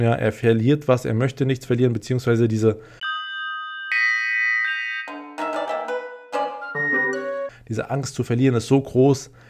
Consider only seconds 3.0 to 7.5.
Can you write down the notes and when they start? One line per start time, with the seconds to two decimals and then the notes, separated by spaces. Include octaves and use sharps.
3.01 D#6 G6 F#7
3.92 A#6 B6 C#7 D#7
4.65 G6 B6 F7
5.08 D3
5.38 D#3 A3 E4 E5
5.53 C3 E3 D5
5.68 A#3 E5 G5
5.88 B4
6.32 F3 C#4 C5 D5
6.61 F6
6.75 D3 A#6
6.93 C4 G4 B4
7.13 C#5 F#6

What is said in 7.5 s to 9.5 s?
diese Angst zu verlieren ist so groß,